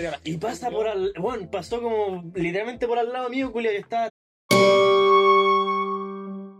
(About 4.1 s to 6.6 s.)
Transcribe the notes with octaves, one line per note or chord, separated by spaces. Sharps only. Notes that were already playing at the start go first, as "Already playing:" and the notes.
G3 G4 C#6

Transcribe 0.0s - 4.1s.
Y pasa por al, bueno, pasó como literalmente por al lado mío, culiao, y estaba